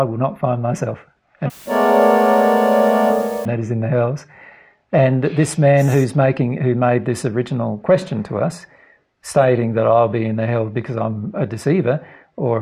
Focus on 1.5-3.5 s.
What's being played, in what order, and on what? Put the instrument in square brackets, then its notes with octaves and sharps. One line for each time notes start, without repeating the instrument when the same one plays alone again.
[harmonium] G#3 A3 B3 A#4 C#5 D5